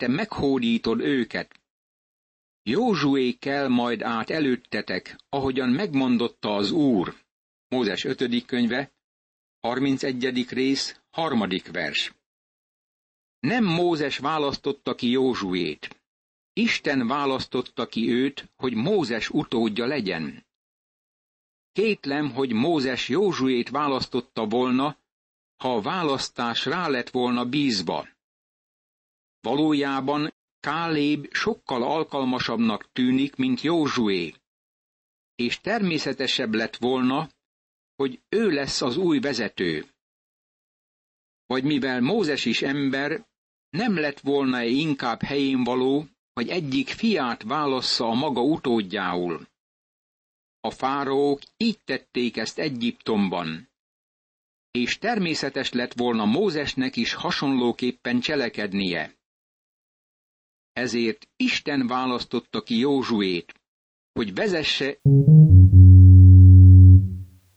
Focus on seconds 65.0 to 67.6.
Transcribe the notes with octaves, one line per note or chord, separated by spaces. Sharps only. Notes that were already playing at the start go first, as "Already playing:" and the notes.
C#3
D#3
F#2
F#2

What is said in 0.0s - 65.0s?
te meghódítod őket. Józsué kell majd át előttetek, ahogyan megmondotta az Úr. Mózes 5. könyve, 31. rész, harmadik vers. Nem Mózes választotta ki Józsuét. Isten választotta ki őt, hogy Mózes utódja legyen. Kétlem, hogy Mózes Józsuét választotta volna, ha a választás rá lett volna bízva. Valójában Káléb sokkal alkalmasabbnak tűnik, mint Józsué, és természetesebb lett volna, hogy ő lesz az új vezető. Vagy mivel Mózes is ember, nem lett volna -e inkább helyén való, hogy egyik fiát válassza a maga utódjául. A fáraók így tették ezt Egyiptomban, és természetes lett volna Mózesnek is hasonlóképpen cselekednie. Ezért Isten választotta ki Józsuét, hogy vezesse